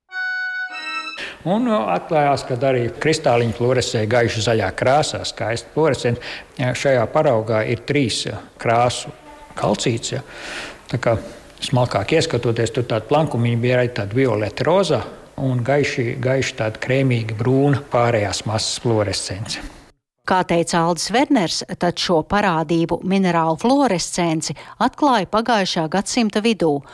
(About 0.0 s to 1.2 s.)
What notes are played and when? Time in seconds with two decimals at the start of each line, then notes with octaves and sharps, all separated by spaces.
0.11 F#5
0.71 D#4 E6